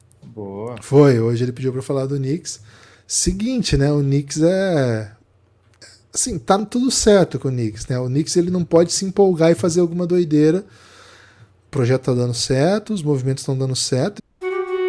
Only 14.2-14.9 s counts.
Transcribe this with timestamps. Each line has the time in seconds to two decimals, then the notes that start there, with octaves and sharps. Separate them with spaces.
14.42 F#4
14.51 G4
14.67 F#4